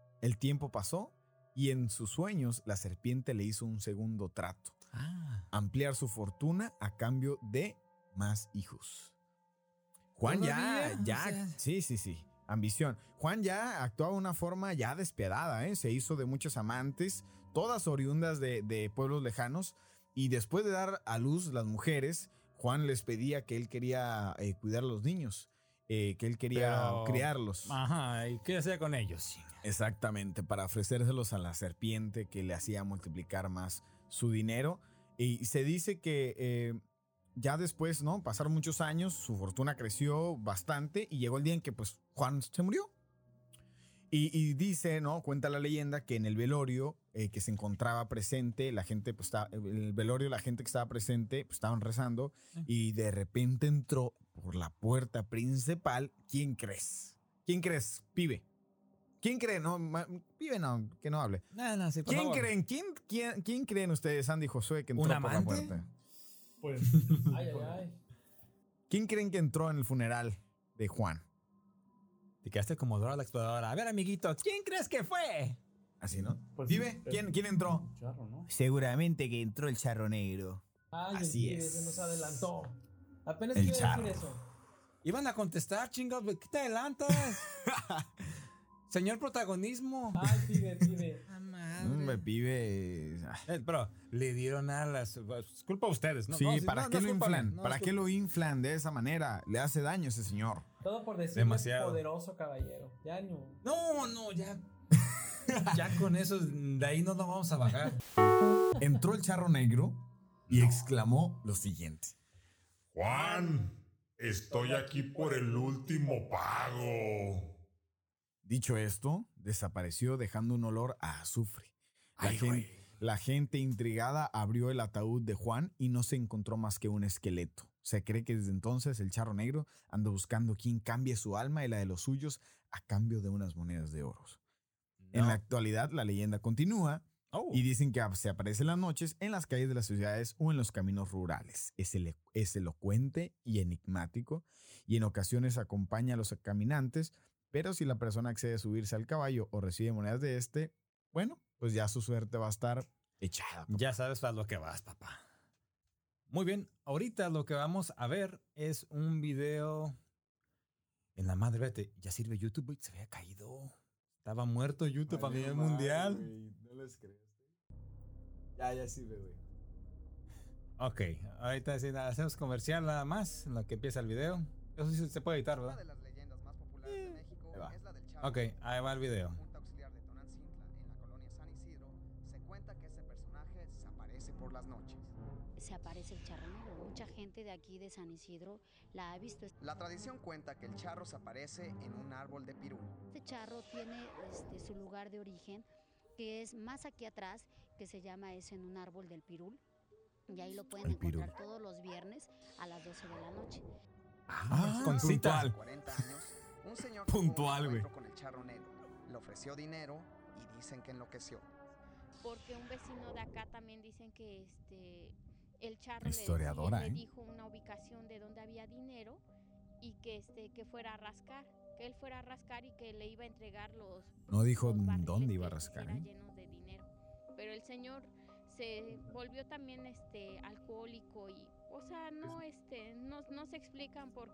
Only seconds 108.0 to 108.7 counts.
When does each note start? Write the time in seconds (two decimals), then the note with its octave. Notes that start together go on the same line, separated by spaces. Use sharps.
108.17 G#2 F#4 A4
108.41 G#3